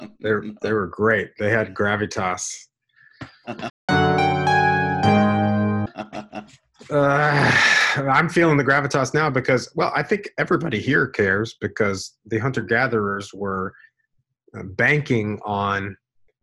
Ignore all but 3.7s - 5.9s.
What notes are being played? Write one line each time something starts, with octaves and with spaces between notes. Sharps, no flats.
F#2 D3 F#3 F#5
G5
G#5
G#2 D#3 G#3 G5